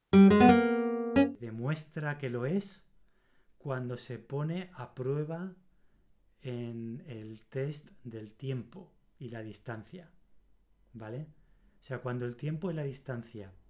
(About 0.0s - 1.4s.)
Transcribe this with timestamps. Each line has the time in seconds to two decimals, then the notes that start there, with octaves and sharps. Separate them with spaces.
0.13 G3
0.30 G#3
0.40 B3
0.49 A#3
1.16 C#4